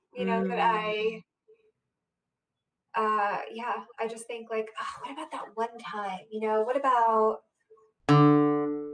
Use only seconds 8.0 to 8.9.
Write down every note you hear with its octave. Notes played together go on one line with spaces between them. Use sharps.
D3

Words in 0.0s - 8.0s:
You know that Mm, I uh yeah I just think like oh, what about that one time? You know what about